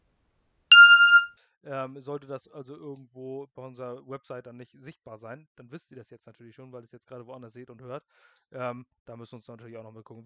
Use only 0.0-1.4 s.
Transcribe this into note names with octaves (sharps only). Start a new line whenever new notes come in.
F6